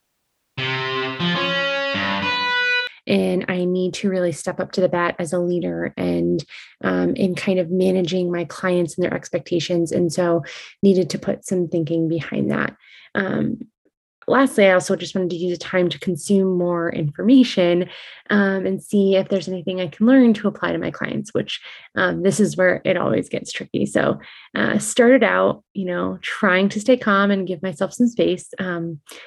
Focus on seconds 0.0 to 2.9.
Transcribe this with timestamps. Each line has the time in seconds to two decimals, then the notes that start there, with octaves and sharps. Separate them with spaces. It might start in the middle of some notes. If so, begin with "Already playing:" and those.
0.58 C3
1.20 F3
1.35 C#4
1.94 G2
2.22 B4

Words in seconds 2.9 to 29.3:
and I need to really step up to the bat as a leader and um, in kind of managing my clients and their expectations. And so needed to put some thinking behind that. Um, lastly, I also just wanted to use the time to consume more information um, and see if there's anything I can learn to apply to my clients, which um, this is where it always gets tricky. So, uh, started out, you know, trying to stay calm and give myself some space um,